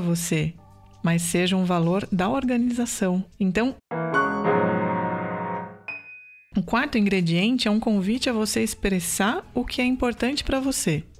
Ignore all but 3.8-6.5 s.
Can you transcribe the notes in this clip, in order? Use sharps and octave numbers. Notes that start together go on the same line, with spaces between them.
E3 A#3
E1 C#3 G#3 C#6 F#6
C#2 G#2 B2 F3 F#3 G#3
D#7